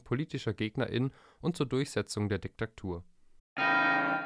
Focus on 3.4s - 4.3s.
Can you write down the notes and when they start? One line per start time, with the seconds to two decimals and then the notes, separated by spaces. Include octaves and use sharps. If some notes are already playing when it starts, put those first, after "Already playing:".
3.58 C#3 E3 D#4 G5 F6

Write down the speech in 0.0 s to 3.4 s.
politischer GegnerInnen und zur Durchsetzung der Diktatur